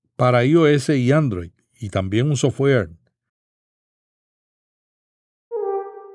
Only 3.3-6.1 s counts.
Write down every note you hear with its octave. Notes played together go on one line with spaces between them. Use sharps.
A#4
G#4
G4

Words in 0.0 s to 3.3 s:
para iOS y Android y también un software,